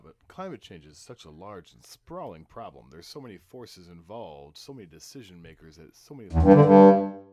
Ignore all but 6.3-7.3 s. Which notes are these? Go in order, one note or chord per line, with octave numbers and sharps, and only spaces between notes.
E2
G2
D3
G2